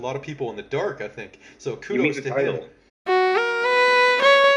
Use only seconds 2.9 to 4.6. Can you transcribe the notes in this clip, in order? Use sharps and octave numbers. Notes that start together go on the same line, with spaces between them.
F#4
A#4
B4
C#5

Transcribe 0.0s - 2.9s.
a lot of people in the dark. I think. So kudos mean the to title? him.